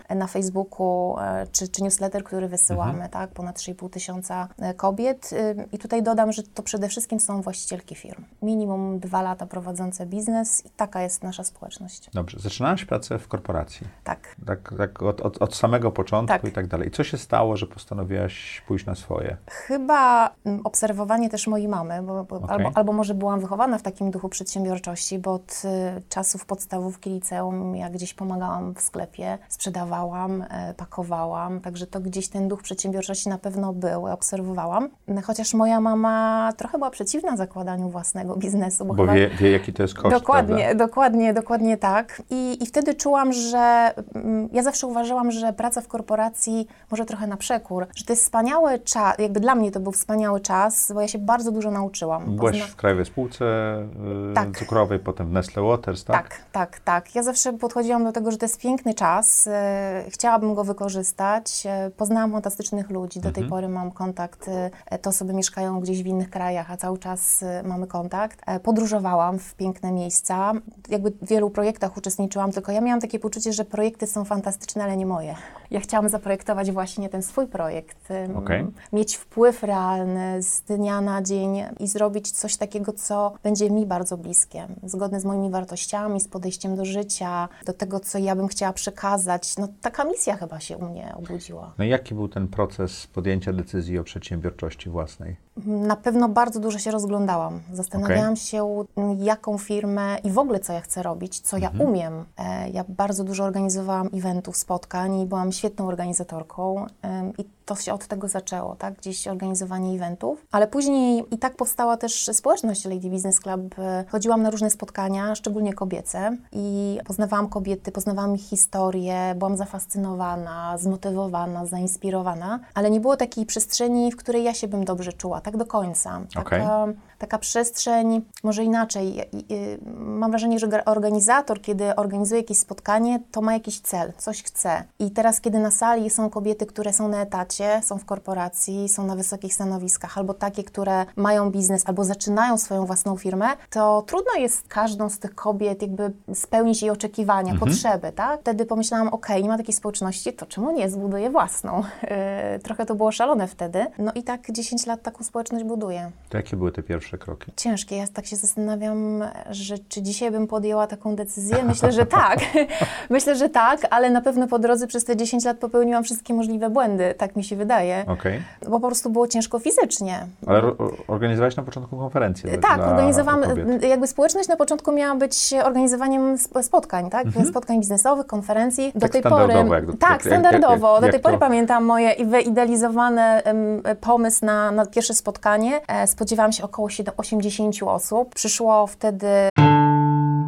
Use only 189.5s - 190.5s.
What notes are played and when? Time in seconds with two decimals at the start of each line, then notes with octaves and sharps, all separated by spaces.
189.58 D3